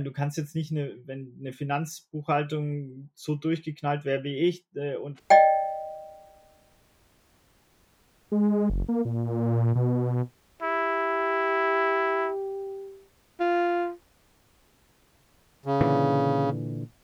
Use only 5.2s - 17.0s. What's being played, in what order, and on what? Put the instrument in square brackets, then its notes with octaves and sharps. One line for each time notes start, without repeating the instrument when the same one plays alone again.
[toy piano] D5 D#5 G5
[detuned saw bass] G#3
F#1
A#3
A#2
B2
[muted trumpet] E4 [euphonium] G4
[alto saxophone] F4
[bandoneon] C#3
[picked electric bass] A#2 D3 E3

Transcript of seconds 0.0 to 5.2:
Du kannst jetzt nicht eine, wenn eine Finanzbuchhaltung so durchgeknallt wäre wie ich äh, und